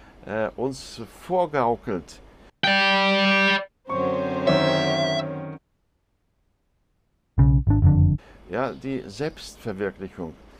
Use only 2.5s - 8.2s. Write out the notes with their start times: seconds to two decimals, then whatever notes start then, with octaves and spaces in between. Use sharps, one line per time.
2.64 D5 G5
3.89 F#2 D3 C4 C5 C#5 C#6
4.47 D#3 C#4 E5
7.38 B1 C#3
7.67 G#1 D4
7.82 F#1 F2 D3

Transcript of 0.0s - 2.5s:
äh, uns vorgaukelt.